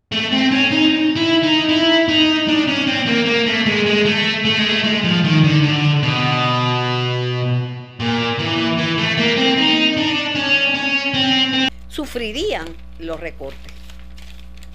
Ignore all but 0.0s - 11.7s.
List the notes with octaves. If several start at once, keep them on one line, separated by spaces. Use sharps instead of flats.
A3
C4
C#4
D#4
E4
D#4
E4
D#4
D4
C#4
C4
A#3
A#3
A3
G#3
G#3
A3
A3
G#3
A3
G#3
F3
D#3
D3
D3
B2
A#2
E3
E3
A3
A#3
C4
D#4
D4
C#4
C#4
C4
C4